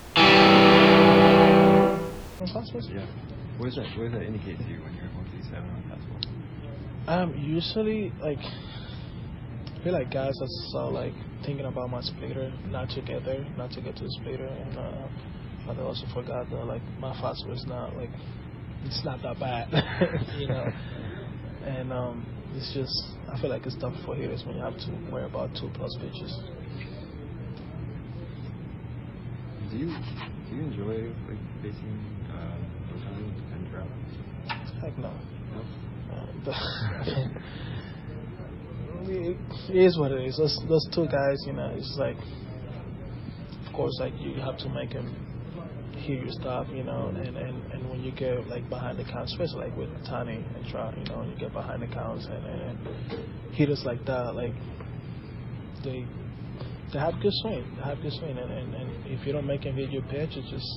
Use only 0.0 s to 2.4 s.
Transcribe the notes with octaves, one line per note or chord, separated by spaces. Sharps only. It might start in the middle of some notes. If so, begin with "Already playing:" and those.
E3 G3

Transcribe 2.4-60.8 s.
on fastballs? Yeah. What does that What does that indicate to you when you're able to do seven on fastballs? Um, usually, like, I feel like guys are so like thinking about my splitter, not to get there, not to get to the splitter, and uh, but they also forgot that like my fastball is not like it's not that bad, you know. And um, it's just I feel like it's tough for hitters when you have to worry about two plus pitches. Do you Do you enjoy like facing uh, and Trout? Heck no. No. Uh, but, it is what it is. Those those two guys, you know, it's like, of course, like you have to make them hear your stuff, you know, and, and, and when you get like behind the counts, especially like with Tani and Trout, you know, you get behind the counts and, and, and hitters like that, like they they have good swing, they have good swing, and, and, and if you don't make them hit your pitch, it's just